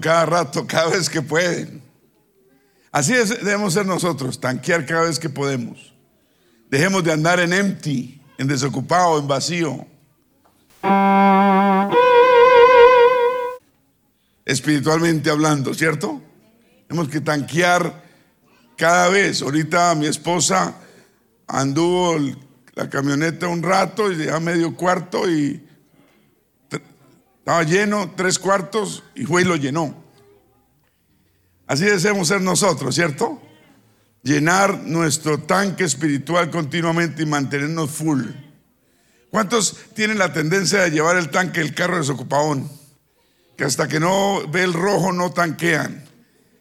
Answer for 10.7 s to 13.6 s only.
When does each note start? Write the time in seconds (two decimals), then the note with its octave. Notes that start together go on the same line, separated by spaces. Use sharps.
10.84 G3
11.93 B4 C5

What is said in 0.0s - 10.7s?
cada rato, cada vez que pueden. Así debemos ser nosotros, tanquear cada vez que podemos. Dejemos de andar en empty, en desocupado, en vacío,